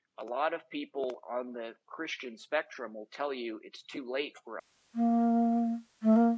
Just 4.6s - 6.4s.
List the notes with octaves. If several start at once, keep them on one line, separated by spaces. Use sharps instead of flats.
A#3
A3
A#3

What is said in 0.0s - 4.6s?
a lot of people on the christian spectrum will tell you it's too late we're